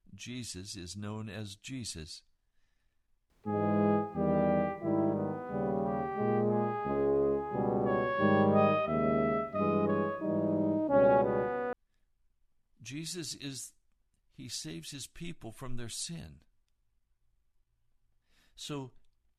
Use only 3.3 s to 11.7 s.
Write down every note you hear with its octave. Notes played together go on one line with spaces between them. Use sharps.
G#2 E3 G#3 G#4
E2 D#3 G3 G4
G#2 D#3 G3 E4
B3
D#2 C#3 G3
G4
A#2 G#3
G#4
C#2 C#3 G#3
G#4
C#2 B2 G3
C#5
G#2 D#3 G3
D#5
D#2 C#3 G#3 E5
G2 E3 G#3 D#5
C#5
G#2 E3 G3 D#4
C#2 B2 G3 C#4
B3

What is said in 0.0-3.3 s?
Jesus is known as Jesus.